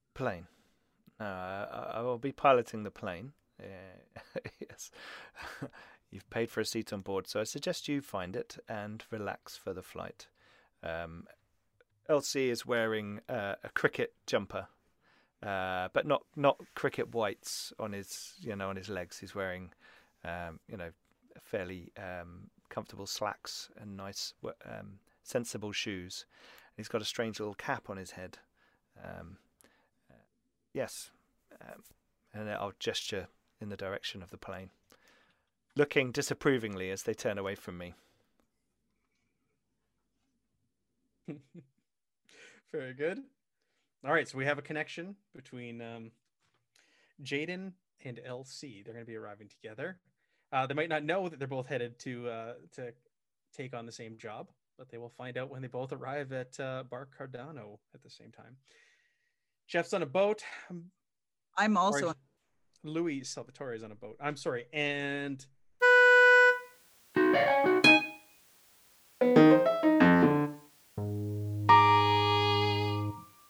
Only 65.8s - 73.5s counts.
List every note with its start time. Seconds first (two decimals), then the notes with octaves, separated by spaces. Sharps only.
65.82 B4
67.16 D#4 F#4
67.33 C#5 D5 F5
67.46 C#5 G5 G#5
67.64 D#4 F#4
67.84 D#4 D#5 G#5
69.21 B3
69.36 D#3
69.51 C5
69.66 E5
69.83 D#4
70.00 F2
70.23 D3
70.98 G#2
71.69 G#4 A#5 D6